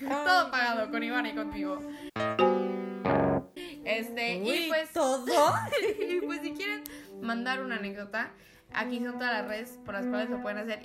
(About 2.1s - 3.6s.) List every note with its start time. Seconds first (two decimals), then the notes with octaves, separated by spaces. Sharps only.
2.16 A2 D#5
2.39 G3 B3 F#4 C5 G#5
3.05 C#2 F#2